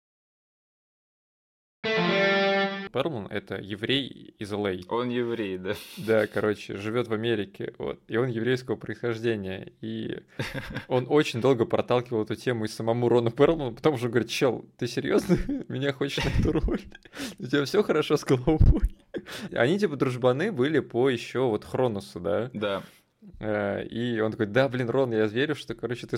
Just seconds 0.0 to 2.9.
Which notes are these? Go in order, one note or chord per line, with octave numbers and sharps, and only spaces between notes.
A3
F3
G3